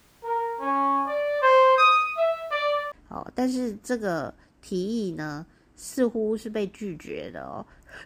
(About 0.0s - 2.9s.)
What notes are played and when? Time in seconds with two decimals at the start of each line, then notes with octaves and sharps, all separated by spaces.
0.24 A#4
0.60 C#4
1.07 D5
1.42 C5
1.78 D#6
2.18 E5
2.50 D5